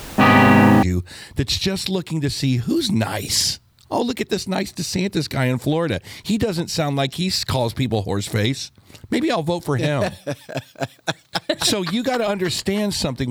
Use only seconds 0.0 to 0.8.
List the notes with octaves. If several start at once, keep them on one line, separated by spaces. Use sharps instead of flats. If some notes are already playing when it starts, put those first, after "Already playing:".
G#2 C3 D#3 B3 C#4 G4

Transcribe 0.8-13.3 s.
you that's just looking to see who's nice. Oh, look at this nice DeSantis guy in Florida. He doesn't sound like he calls people horseface. Maybe I'll vote for him. so you got to understand something.